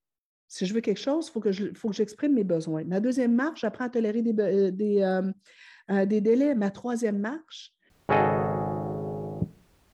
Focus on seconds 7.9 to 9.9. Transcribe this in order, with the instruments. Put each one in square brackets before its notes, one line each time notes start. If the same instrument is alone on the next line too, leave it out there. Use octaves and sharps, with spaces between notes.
[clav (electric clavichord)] G#1 C#3 F#4 G#4 A4 D#5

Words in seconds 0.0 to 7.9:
si je veux quelque chose, il faut que, j'exprime mes besoins. Ma deuxième marche, j'apprends à tolérer des, euh, euh, euh, des, délais. Ma troisième marche,